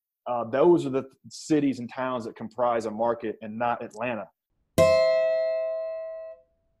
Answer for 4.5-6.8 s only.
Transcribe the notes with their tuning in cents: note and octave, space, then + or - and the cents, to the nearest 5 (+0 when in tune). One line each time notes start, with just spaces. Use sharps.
C5 +0 E5 -30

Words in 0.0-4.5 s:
Uh, those are the cities and towns that comprise a market, and not Atlanta.